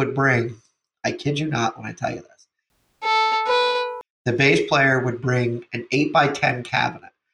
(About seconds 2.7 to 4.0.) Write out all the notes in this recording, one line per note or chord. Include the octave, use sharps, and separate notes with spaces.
A4
B4